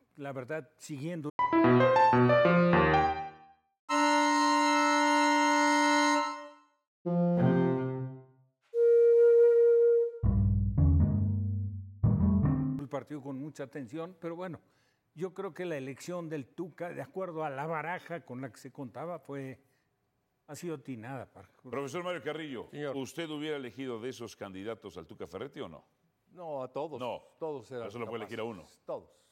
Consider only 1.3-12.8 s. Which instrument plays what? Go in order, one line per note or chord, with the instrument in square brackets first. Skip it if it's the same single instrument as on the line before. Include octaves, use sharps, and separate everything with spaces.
[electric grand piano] B5
E4
B2
C5
A5
B2
D5
F3
D#2
G5
[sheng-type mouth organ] D4 A#5 C6 E6
[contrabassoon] F3
[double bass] C3
[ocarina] A#4
[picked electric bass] A#1 G2
E2 D3 C#4
G2 G#3 A#3
A2 D#3 G3 A#3
F1 G3 A3
D3 D#3 C4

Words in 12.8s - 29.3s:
el partido con mucha atención, pero bueno, yo creo que la elección del Tuca, de acuerdo a la baraja con la que se contaba, fue ha sido atinada para Profesor Mario Carrillo, ¿usted hubiera elegido de esos candidatos al Tuca Ferretti o no? No, a todos. No. Todos eran. Pero solo puede elegir a uno. Todos.